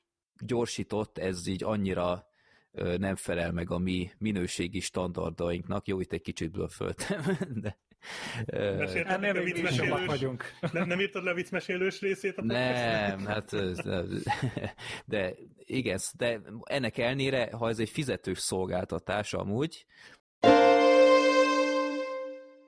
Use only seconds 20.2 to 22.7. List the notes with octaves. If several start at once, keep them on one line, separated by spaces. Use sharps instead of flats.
D4 A#4 C5 F5